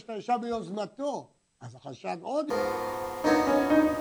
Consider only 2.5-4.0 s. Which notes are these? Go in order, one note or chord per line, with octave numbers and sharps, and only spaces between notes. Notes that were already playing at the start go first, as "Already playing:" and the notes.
Already playing: G#2 F3 B3 F#4 A#4
A#2 F#3 B3 D#4 F#4 C#5
C#4
D#4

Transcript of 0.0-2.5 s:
את האישה ביוזמתו, אז החשד עוד